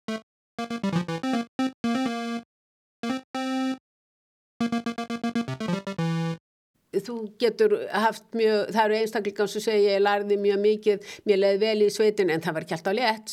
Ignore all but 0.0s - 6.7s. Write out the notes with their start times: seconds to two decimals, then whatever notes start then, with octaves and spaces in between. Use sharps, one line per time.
0.08 A3
0.59 A#3
0.71 A#3
0.84 G3
0.93 E3
0.96 F3
1.09 E3
1.23 C4
1.33 A#3
1.59 C4
1.84 A#3
1.95 C4
2.06 A#3
3.03 A#3
3.10 C4
3.35 C4
4.61 A#3
4.73 A#3
4.85 A#3
4.98 A#3
5.10 A#3
5.23 A#3
5.35 A#3
5.48 C3
5.60 A3
5.68 F3
5.73 G3
5.86 G3
5.98 E3